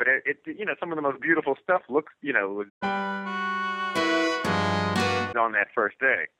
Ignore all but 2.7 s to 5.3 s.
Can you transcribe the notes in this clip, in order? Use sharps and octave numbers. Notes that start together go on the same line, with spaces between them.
G3 B4 G5 B5
F#4
E4 A#4 B4 E5
G2 F3 G#3
A#3 D4 F#4 B4